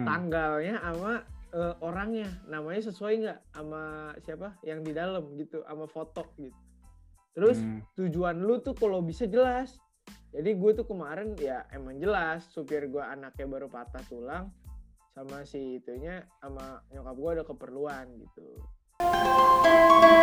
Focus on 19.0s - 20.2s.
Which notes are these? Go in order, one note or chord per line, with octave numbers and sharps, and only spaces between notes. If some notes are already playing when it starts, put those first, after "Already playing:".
Already playing: F4
G5
C5
C6
E4 C6
C#6
E4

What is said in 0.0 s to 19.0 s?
tanggalnya sama eh, orangnya namanya sesuai nggak sama siapa yang di dalam gitu sama foto gitu terus Hmm. tujuan lu tuh kalau bisa jelas jadi gue tuh kemarin ya emang jelas supir gue anaknya baru patah tulang sama si itunya sama nyokap gue ada keperluan gitu